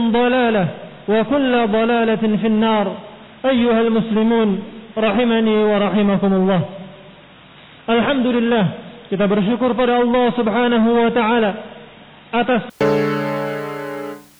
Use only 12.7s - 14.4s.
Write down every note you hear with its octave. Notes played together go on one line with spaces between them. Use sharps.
D3 G#3 A4 C#5